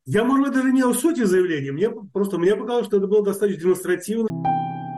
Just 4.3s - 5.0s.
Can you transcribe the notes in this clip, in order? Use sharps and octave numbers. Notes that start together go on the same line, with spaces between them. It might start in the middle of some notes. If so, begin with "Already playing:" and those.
Already playing: C3 E3
G5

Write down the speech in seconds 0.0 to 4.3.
Я, может быть, даже не о сути заявления. Мне просто мне показалось, что это было достаточно демонстративно.